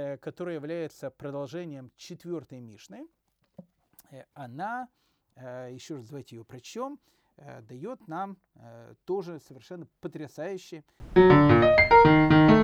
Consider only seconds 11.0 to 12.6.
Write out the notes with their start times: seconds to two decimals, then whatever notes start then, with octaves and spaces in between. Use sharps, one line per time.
11.16 F#3
11.30 D3
11.49 A#2
11.62 D#5
11.78 C7
11.91 A#4
12.05 D#3
12.30 D#3
12.48 A3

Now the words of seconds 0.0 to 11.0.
которая является продолжением четвертой Мишны, э, она, э, еще раз давайте ее прочтем, дает нам тоже совершенно потрясающий,